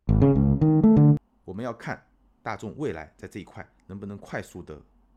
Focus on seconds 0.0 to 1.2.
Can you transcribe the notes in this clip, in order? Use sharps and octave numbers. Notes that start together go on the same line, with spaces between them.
G#1
C#3
C#2
D#3
A3
D3